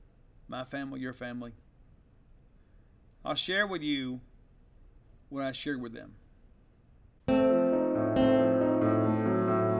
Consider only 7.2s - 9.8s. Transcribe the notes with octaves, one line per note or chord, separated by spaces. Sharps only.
A3 C4
F3
D#4
A2
A3 C4
F3
D#4
A2
A3
F#3
A2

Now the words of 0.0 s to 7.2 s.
My family, your family. I'll share with you what I shared with them.